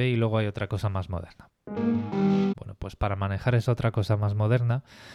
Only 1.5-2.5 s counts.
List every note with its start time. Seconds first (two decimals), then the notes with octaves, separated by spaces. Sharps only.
1.67 G#3
1.76 G#2 A#3
1.95 G#2
2.12 D#3 G3
2.30 B3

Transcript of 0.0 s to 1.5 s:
y luego hay otra cosa más moderna.